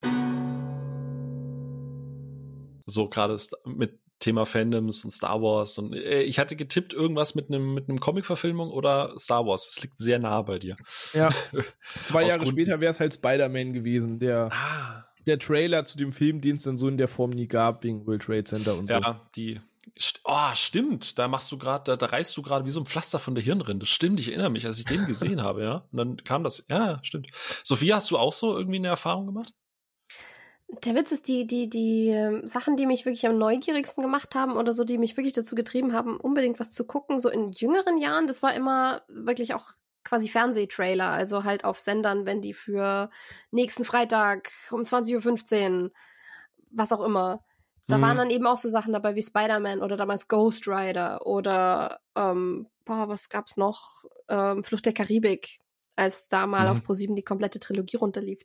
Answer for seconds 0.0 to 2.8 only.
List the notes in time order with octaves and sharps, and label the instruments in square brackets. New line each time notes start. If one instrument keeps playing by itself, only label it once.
[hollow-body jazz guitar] C#2 D3 B3 F#4 F#5 A#5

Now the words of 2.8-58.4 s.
So gerade mit Thema Fandoms und Star Wars und äh, ich hatte getippt irgendwas mit einem mit einem Comic-Verfilmung oder Star Wars. Das liegt sehr nah bei dir. Ja. Zwei Jahre Gründen. später wäre es halt Spider-Man gewesen, der ah. der Trailer zu dem Filmdienst dann so in der Form nie gab wegen World Trade Center und ja, so. Ja, die Oh, stimmt. Da machst du gerade, da, da reißt du gerade wie so ein Pflaster von der Hirnrinde. Stimmt, ich erinnere mich, als ich den gesehen habe, ja. Und dann kam das. Ja, stimmt. Sophia, hast du auch so irgendwie eine Erfahrung gemacht? Der Witz ist, die, die, die äh, Sachen, die mich wirklich am neugierigsten gemacht haben oder so, die mich wirklich dazu getrieben haben, unbedingt was zu gucken, so in jüngeren Jahren, das war immer wirklich auch quasi Fernsehtrailer, also halt auf Sendern, wenn die für nächsten Freitag um 20.15 Uhr, was auch immer, da mhm. waren dann eben auch so Sachen dabei wie Spider-Man oder damals Ghost Rider oder ähm, boah, was gab's noch? Ähm, Flucht der Karibik, als da mal mhm. auf ProSieben die komplette Trilogie runterlief.